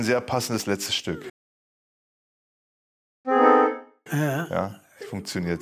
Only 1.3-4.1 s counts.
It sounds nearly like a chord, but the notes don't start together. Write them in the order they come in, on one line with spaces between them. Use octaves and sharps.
C4 G#4 B3 D#4 A4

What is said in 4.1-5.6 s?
Ja. ja. Funktioniert